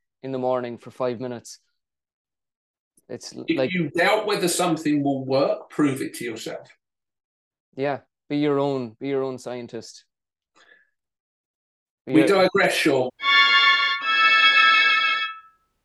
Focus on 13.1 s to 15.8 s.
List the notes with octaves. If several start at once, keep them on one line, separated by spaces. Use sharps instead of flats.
C#6 F6 G#6 A6 C7 C#7
E6 G#6 A6 C#7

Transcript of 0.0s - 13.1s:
in the morning for five minutes. It's like. if like you doubt whether something will work, prove it to yourself. Yeah, be your own, be your own scientist. We digress, Sean.